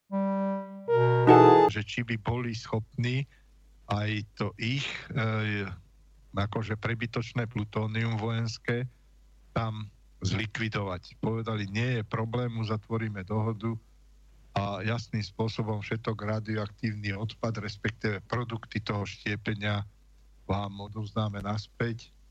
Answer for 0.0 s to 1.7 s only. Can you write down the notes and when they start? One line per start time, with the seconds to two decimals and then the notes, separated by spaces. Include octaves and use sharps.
0.12 G3
0.89 B2 A#4
1.27 E3 D#4 F#4 G#4 A4 A5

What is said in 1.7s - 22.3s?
že či by boli schopní aj to ich e, akože prebytočné plutónium vojenské tam zlikvidovať. Povedali, nie je problém, zatvoríme dohodu, a jasným spôsobom všetok radioaktívny odpad, respektíve produkty toho štiepenia vám odovzdáme naspäť.